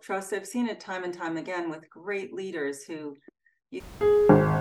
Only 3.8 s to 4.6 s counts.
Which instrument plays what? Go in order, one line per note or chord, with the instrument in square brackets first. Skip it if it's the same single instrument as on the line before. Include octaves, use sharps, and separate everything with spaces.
[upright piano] G#4
G#1